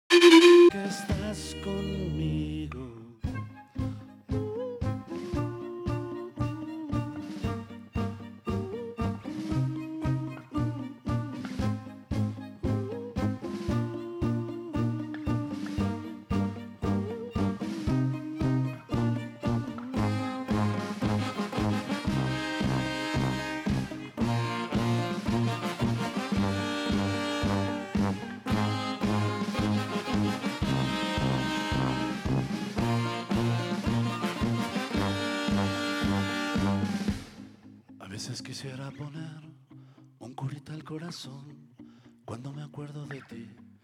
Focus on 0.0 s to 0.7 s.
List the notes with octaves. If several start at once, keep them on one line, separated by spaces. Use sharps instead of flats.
F4
F4
E4
F4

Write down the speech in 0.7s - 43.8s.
que estás conmigo. Corazón cuando me acuerdo de ti,